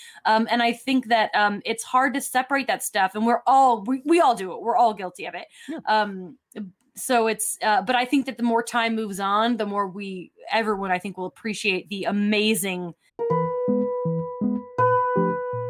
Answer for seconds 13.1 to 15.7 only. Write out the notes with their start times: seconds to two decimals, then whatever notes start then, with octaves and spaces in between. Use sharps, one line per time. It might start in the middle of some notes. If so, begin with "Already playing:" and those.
13.19 A#4
13.30 E3 B4
13.68 G#3 B3
14.05 E3
14.41 G#3 B3
14.78 A#2 B4
15.16 F3 A3 D4 G4
15.54 A#2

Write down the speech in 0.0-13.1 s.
Um, and I think that um, it's hard to separate that stuff. And we're all we, we all do it. We're all guilty of it. Yeah. Um, so it's uh, but I think that the more time moves on, the more we everyone I think will appreciate the amazing